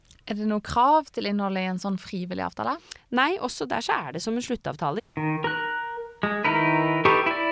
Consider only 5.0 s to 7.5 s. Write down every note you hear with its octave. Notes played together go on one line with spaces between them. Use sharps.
D#3
A#4 F#6
G#3
D#3 D#4 E4 A#4 B4
D#4 G4 A4 B4 C#6
E4 D5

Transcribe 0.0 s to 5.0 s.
Er det noe krav til innholdet i en sånn frivillig avtale? Nei, også der så er det som en sluttavtale.